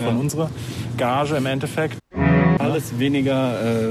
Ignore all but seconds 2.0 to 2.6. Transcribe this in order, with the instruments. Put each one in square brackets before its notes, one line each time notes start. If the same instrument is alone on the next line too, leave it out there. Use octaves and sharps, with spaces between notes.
[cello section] E2 C#3 E3 F#3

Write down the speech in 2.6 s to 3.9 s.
ne? Alles weniger